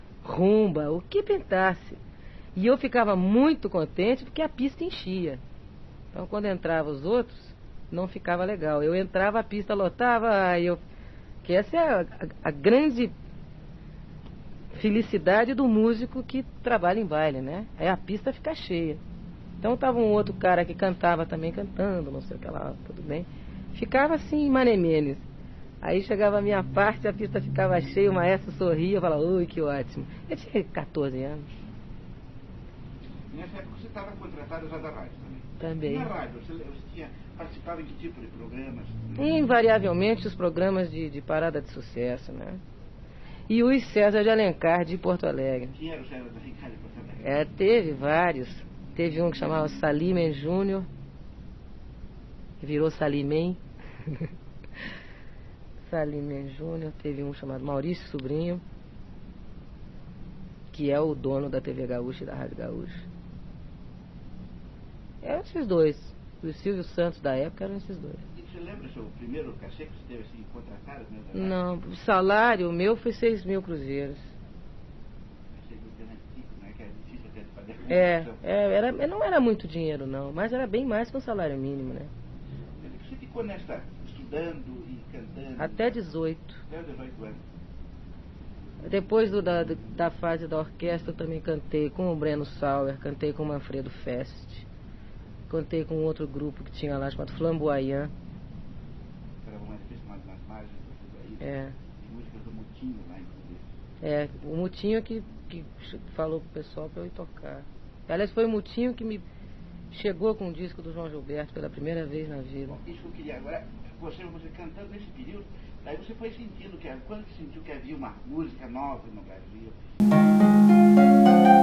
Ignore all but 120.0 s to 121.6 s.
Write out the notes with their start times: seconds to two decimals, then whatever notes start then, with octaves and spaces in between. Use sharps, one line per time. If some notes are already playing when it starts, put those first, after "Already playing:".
Already playing: G#3 F4
120.11 D#3
120.40 G#3
120.69 F4
120.96 C#4 F5
121.25 F3 F#5
121.45 G5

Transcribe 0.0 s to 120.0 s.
rumba, o que pintasse. E eu ficava muito contente porque a pista enchia. Então quando entrava os outros, não ficava legal. Eu entrava, a pista lotava, eu. Que essa é a, a- a grande felicidade do músico que trabalha em baile, né? É a pista ficar cheia. Então tava um outro cara que cantava também cantando, não sei o que lá, tudo bem. Ficava assim, manemenes. Aí chegava a minha parte, a pista ficava cheia, o maestro sorria, falava, ui, que ótimo. Eu tinha 14 anos nessa época você estava contratado já da rádio também. também. Na rádio, você, você tinha, participava em que tipo de programas? Invariavelmente os programas de, de parada de sucesso, né? E o César de Alencar de Porto Alegre. Quem era o César da Ricardo Porto Alegre? É, teve vários. Teve um que chamava Salimen Júnior, virou Salimem. Salimen Júnior. Teve um chamado Maurício Sobrinho, que é o dono da TV Gaúcha e da Rádio Gaúcha. Eram esses dois. Os Silvio Santos da época eram esses dois. E você lembra o seu primeiro cachê que você teve assim, contratado? Né? Não, o salário meu foi 6 mil cruzeiros. Né? É É, era, não era muito dinheiro não, mas era bem mais que um salário mínimo, né? Você ficou nessa, estudando cantando. Até 18. Até os 18 anos. Depois do- da, da fase da orquestra eu também cantei com o Breno Sauer, cantei com o Manfredo Fest, cantei com outro grupo que tinha lá chamado Flamboyant. Era uma espécie mais Rio aí. É, músicas do Mutinho lá, inclusive. é, o Mutinho que, que falou pro pessoal pra eu ir tocar. Aliás, foi o Mutinho que me chegou com o disco do João Gilberto pela primeira vez na vida. Bom, isso que eu queria agora, você, você cantando nesse período, daí você foi sentindo que, quando você sentiu que havia uma música nova no Brasil,